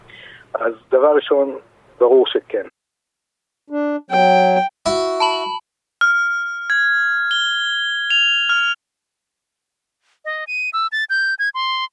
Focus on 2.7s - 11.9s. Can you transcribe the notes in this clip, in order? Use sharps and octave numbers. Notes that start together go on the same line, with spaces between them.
D4
F#3 G5
E4 F#4
A5 B5 F#7
F6
G#6
G7
F7
F6
D#5
D#7
E6
A6
G6
G#6
C6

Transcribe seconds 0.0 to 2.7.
אז דבר ראשון, ברור שכן.